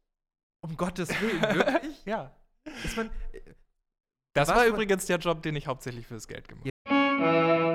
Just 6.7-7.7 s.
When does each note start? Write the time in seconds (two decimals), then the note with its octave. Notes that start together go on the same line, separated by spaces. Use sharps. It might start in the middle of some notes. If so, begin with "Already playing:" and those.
6.88 C#4
7.23 E3